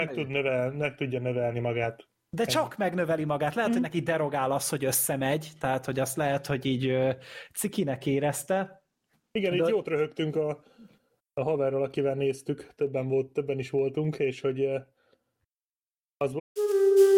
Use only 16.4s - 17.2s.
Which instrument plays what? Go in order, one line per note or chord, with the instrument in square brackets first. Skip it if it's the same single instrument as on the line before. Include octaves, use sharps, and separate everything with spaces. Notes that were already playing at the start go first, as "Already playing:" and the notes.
[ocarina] G#4
G#4
G4
G4